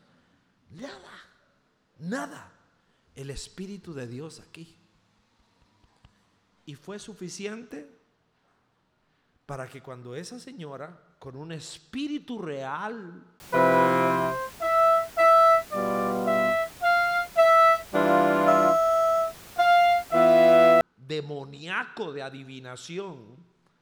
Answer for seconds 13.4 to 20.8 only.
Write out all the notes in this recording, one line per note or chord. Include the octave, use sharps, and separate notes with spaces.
C3 F3 C4 E4 B4
C5
E5
E5
B2 G3 B3 F4 D5
E5
F5
E5
E3 G3 D4 F4
E5
F5
E3 B3 F4 E5